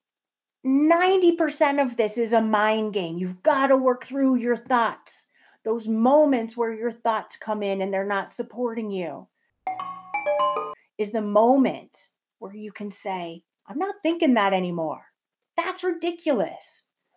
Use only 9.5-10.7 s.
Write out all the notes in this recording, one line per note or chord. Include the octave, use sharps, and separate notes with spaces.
F#5
C#6
G#5
D5
C6
A4